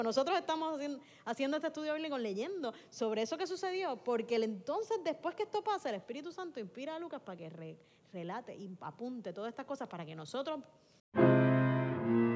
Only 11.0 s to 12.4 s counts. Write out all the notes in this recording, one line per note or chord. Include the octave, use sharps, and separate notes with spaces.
C3 F3 G#3 E4 G#4 C5
A#2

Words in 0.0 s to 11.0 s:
Nosotros estamos haciendo, este estudio bíblico leyendo sobre eso que sucedió. Porque el entonces, después que esto pasa, el Espíritu Santo inspira a Lucas para que re- relate y apunte todas estas cosas para que nosotros,